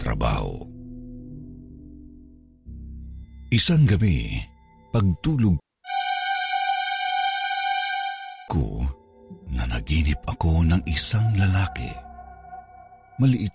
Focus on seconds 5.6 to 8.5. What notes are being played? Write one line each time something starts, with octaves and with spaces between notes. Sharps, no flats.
F#5 G5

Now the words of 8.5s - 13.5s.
ko, nanaginip ako ng isang lalaki. Maliit